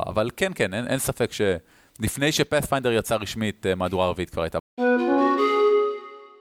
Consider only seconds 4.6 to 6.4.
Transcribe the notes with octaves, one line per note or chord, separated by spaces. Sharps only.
B3 B4
F4
C#4
F#4
G#4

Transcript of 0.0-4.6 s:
אבל כן, כן, אין, אין ספק שלפני ש Pathfinder יצא רשמית, אה, מהדורה רביעית כבר הייתה